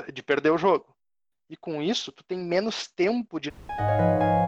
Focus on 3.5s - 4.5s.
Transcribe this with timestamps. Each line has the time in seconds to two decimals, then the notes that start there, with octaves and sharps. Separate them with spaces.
3.69 G#5
3.78 G#2 D#5 F#5
3.88 C#5 F5
3.98 F3 B4 D#5
4.19 G#2 F5 G#5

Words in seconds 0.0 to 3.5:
de perder o jogo. E com isso, tu tem menos tempo de